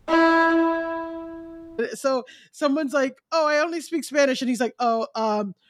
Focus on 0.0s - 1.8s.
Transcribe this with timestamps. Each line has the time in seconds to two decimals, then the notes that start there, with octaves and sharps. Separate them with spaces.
0.08 E4